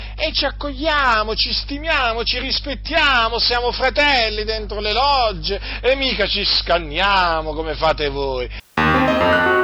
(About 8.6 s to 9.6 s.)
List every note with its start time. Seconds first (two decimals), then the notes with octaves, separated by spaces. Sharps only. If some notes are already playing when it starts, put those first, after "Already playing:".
8.77 D#2
8.94 C4
9.08 D#5
9.21 F2
9.33 F#6
9.46 F#4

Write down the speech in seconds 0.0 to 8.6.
e ci accogliamo, ci stimiamo, ci rispettiamo, siamo fratelli dentro le logge e mica ci scanniamo come fate voi.